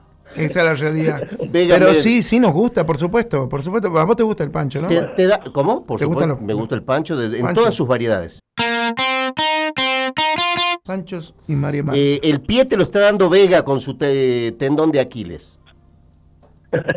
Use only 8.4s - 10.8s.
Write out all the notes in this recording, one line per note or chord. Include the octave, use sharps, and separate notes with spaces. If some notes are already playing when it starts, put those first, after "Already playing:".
A#3
C4
D#4
C4
D#4
F4
F4